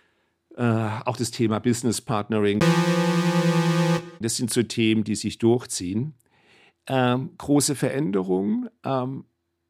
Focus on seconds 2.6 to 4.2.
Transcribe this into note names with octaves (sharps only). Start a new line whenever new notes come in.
E3 F3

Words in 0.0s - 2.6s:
äh, auch das Thema Business Partnering.